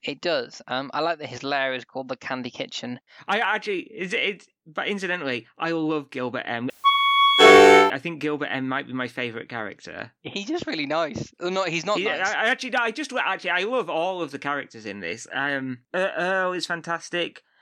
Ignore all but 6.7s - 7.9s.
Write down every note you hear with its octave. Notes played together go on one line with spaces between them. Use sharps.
C#6
G2 F#4 A4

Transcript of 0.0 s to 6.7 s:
It does. Um, I like that his lair is called the Candy Kitchen. I actually, it's, it's, but incidentally, I love Gilbert M.